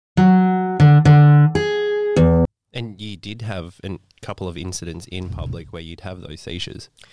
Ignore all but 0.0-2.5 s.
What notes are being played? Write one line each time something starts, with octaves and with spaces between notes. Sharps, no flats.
F#3
D3
D3
G#4
E2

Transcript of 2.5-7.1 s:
And you did have a couple of incidents in public where you'd have those seizures.